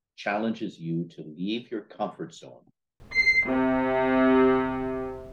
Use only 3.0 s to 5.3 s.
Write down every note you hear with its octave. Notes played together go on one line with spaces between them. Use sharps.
C7
C3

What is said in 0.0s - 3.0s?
challenges you to leave your comfort zone